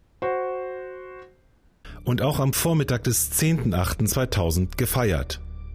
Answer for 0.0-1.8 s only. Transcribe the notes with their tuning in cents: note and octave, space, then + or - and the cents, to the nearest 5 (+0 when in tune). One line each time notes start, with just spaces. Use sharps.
F#4 +0 C5 +0